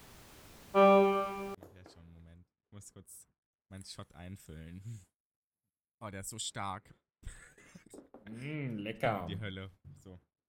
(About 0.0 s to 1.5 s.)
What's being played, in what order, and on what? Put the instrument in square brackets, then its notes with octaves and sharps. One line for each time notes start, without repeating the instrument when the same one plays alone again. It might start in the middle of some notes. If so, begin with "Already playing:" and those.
[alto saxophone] G3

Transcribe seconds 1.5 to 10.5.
ja schon einen Moment. Ich muss kurz meinen Shot einfüllen. Oh, der ist so stark. Mm, lecker. Die Hölle. So.